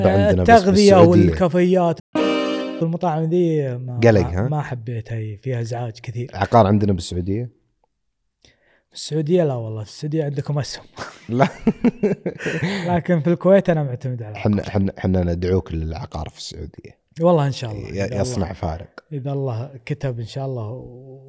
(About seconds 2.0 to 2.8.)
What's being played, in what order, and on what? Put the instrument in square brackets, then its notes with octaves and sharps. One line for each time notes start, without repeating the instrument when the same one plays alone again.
[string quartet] G3 C4 D5 [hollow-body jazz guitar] D#4 A#4